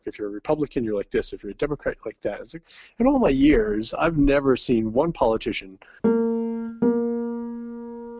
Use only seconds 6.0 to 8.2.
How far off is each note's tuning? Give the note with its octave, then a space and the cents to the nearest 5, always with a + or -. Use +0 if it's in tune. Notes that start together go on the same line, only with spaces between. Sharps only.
A#3 -30
A#3 +15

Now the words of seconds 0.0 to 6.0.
If you're a Republican, you're like this. If you're a Democrat, like that. It's like in all my years, I've never seen one politician